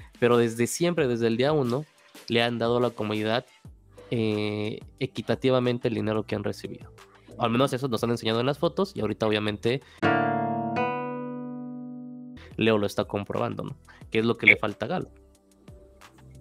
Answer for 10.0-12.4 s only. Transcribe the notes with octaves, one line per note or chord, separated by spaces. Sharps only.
A2 D3 A#3
B3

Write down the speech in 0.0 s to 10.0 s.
pero desde siempre, desde el día 1, le han dado a la comunidad eh, equitativamente el dinero que han recibido. al menos eso nos han enseñado en las fotos y ahorita obviamente